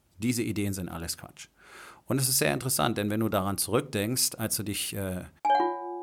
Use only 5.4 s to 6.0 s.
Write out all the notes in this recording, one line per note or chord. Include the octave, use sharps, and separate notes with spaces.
G#5
C#5
F#5
F4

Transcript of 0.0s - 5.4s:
Diese Ideen sind alles Quatsch. Und es ist sehr interessant, denn wenn du daran zurückdenkst, als du dich äh,